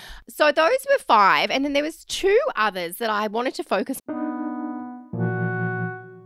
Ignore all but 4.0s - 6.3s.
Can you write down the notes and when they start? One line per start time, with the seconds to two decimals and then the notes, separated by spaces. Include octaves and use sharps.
4.09 B3 D4 D#4
5.13 A#2 E3 F3 F#4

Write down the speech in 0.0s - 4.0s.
So those were 5 and then there was two others that I wanted to focus